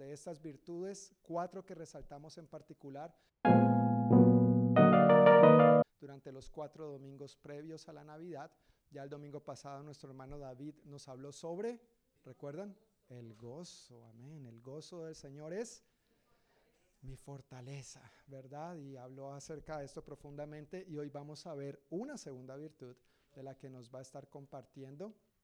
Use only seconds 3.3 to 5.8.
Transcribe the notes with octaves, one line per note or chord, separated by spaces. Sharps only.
A#2 F3 G#3 B3 F5 G#5
A#2 F#3 B3
D3 F#3 A#3 D#5 F#5
D5 F5
A#4 D5
A#4 D5
D#3 A#3 B4 D#5
D5 F5